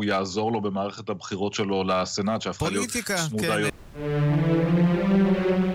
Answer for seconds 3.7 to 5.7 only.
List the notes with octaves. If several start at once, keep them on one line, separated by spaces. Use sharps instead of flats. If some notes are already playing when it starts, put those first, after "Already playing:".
D3
E3
F3
G3
F#3